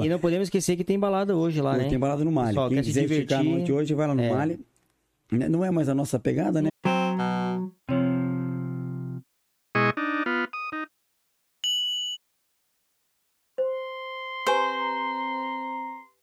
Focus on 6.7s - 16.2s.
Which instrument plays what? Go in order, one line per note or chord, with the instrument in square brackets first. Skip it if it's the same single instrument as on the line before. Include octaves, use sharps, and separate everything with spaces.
[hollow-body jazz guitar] F#3 [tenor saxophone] C4
[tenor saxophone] B2
[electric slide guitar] C3 F3 [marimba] C4 C#5
[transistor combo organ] B2 G#3 E4 G#4 D#5 C#6
D4 D#4
B3 F4
D#6
D#4
[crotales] F#7
[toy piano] C5 [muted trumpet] C6
[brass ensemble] C4 A#5 [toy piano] G4 B4 G#5 [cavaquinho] C5